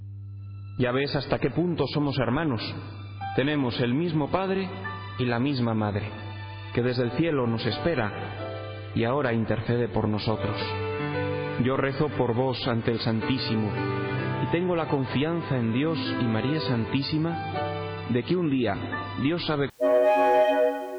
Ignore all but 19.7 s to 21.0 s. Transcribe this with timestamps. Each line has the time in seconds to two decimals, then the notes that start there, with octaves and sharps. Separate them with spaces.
19.79 C#4 F#4 B4 D#5
19.91 D#5
20.02 D#5 G#5
20.13 C#4 F#4 B4
20.48 C#4 B4
20.80 F#4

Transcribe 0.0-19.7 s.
Ya ves hasta qué punto somos hermanos. Tenemos el mismo Padre y la misma Madre, que desde el cielo nos espera y ahora intercede por nosotros. Yo rezo por vos ante el Santísimo y tengo la confianza en Dios y María Santísima de que un día Dios sabe